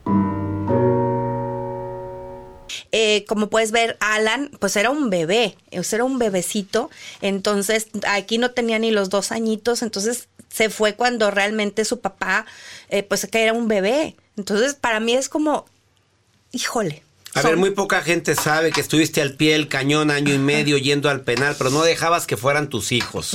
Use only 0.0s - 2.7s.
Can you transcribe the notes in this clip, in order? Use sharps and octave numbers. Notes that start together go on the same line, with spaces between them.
G2 D#3 B5
B2 F#4 A#4 C#5 A#5